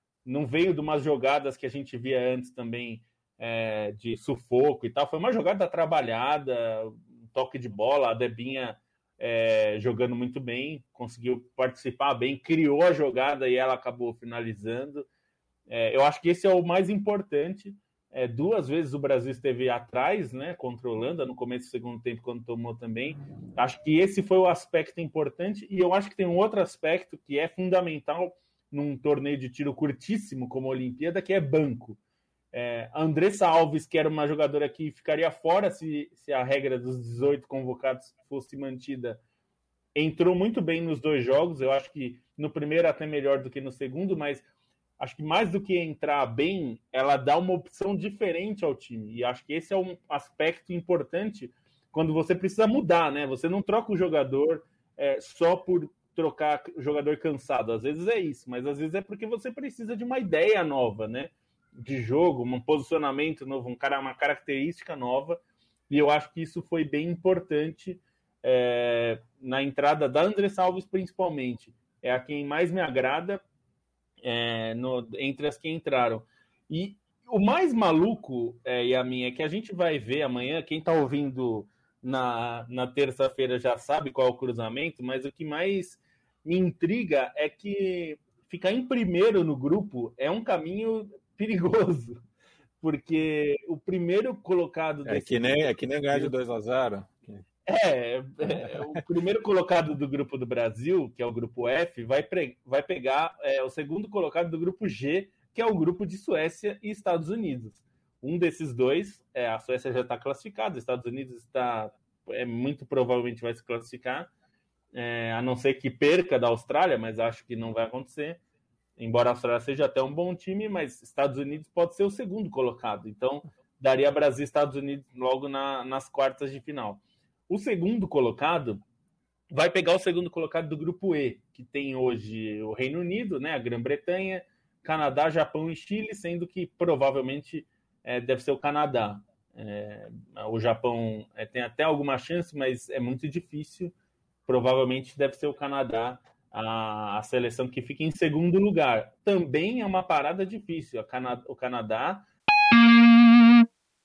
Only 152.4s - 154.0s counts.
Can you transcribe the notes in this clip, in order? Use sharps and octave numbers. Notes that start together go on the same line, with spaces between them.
G#5
A#3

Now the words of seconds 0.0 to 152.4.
não veio de umas jogadas que a gente via antes também é, de sufoco e tal. Foi uma jogada trabalhada, um toque de bola, a Debinha é, jogando muito bem, conseguiu participar bem, criou a jogada e ela acabou finalizando. É, eu acho que esse é o mais importante. É, duas vezes o Brasil esteve atrás, né, contra Holanda, no começo do segundo tempo, quando tomou também. Acho que esse foi o aspecto importante, e eu acho que tem um outro aspecto que é fundamental num torneio de tiro curtíssimo como a Olimpíada, que é banco. É, Andressa Alves, que era uma jogadora que ficaria fora se, se a regra dos 18 convocados fosse mantida, entrou muito bem nos dois jogos. Eu acho que no primeiro até melhor do que no segundo, mas acho que mais do que entrar bem, ela dá uma opção diferente ao time. E acho que esse é um aspecto importante quando você precisa mudar, né? Você não troca o jogador é, só por trocar jogador cansado. Às vezes é isso, mas às vezes é porque você precisa de uma ideia nova, né? De jogo, um posicionamento novo, um cara, uma característica nova. E eu acho que isso foi bem importante é, na entrada da André Salves, principalmente. É a quem mais me agrada é, no, entre as que entraram. E o mais maluco, é, a minha, é que a gente vai ver amanhã, quem está ouvindo na, na terça-feira já sabe qual é o cruzamento, mas o que mais me intriga é que ficar em primeiro no grupo é um caminho perigoso. Porque o primeiro colocado. É que nem, é que nem ganhar de 2 a 0 é, é, o primeiro colocado do grupo do Brasil, que é o grupo F, vai, pre, vai pegar é, o segundo colocado do grupo G, que é o grupo de Suécia e Estados Unidos. Um desses dois, é, a Suécia já está classificada, os Estados Unidos está, é, muito provavelmente vai se classificar, é, a não ser que perca da Austrália, mas acho que não vai acontecer. Embora a Austrália seja até um bom time, mas Estados Unidos pode ser o segundo colocado. Então, daria Brasil e Estados Unidos logo na, nas quartas de final. O segundo colocado vai pegar o segundo colocado do grupo E, que tem hoje o Reino Unido, né, a Grã-Bretanha, Canadá, Japão e Chile, sendo que provavelmente é, deve ser o Canadá. É, o Japão é, tem até alguma chance, mas é muito difícil. Provavelmente deve ser o Canadá a, a, seleção que fica em segundo lugar. Também é uma parada difícil. Cana o Canadá